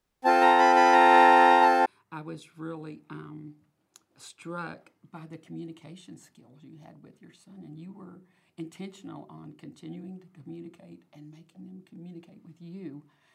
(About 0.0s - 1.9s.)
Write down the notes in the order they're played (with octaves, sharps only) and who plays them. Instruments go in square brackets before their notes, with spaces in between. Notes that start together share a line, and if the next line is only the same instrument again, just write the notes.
[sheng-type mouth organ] C4 F4 A4 A5
A#5
B5
B5
A#5
A5